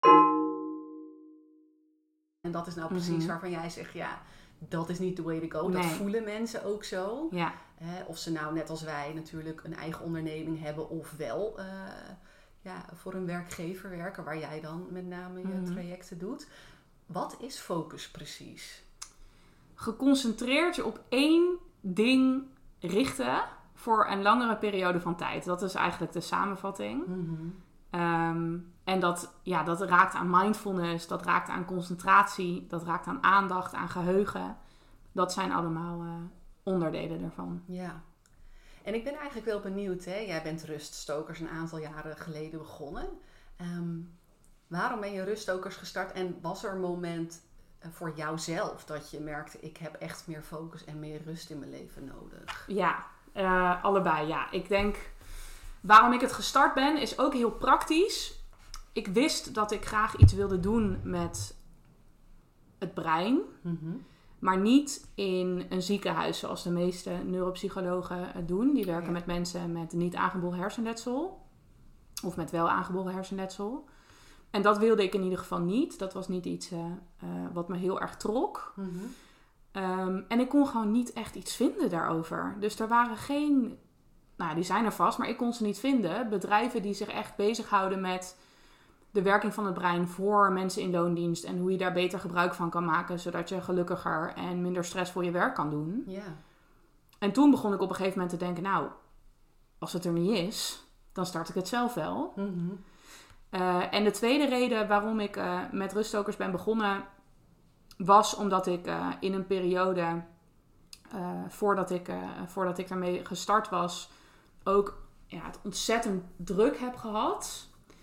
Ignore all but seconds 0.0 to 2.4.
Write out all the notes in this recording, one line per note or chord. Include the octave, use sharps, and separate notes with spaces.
D#4 F#4 A#4 C6